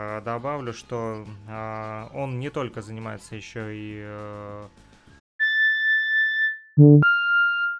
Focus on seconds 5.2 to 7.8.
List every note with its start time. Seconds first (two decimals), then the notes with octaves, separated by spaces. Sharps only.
5.39 A6
6.77 D3
7.03 F6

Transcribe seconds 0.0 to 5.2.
добавлю, что а, он не только занимается еще и э,